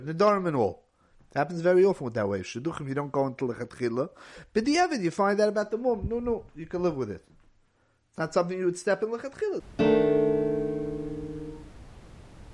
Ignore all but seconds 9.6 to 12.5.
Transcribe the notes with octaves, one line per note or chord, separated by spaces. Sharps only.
D#3 A3 D4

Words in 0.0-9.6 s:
Nedarim and all. It happens very often with that way. Shidduchim, you don't go into lechatchila. But the evid, you find out about the mum. No, no, you can live with it. It's not something you would step in lechatchila.